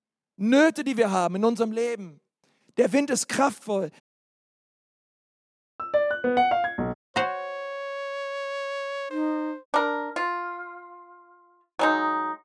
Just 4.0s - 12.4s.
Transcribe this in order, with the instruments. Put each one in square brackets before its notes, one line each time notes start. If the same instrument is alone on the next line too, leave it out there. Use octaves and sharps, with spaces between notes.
[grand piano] E6
D5
F#6
B3
F#5
F5
G#6
B1
[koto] F#4 C5 [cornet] C#5
[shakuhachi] D#4 [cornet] C5
[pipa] D4 A#4
F4
F#3 G#3 D#4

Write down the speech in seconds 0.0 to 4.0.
Nöte, die wir haben in unserem Leben. Der Wind ist kraftvoll.